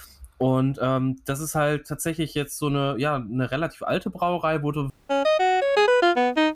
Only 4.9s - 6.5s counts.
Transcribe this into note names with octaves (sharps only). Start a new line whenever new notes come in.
C#4
D#5
F#4
C#5
G#4
B4
F4
B3
D#4